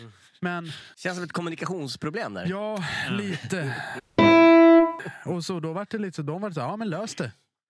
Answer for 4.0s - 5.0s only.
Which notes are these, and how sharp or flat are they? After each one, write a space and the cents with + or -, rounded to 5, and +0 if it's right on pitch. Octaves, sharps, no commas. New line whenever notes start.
E4 +10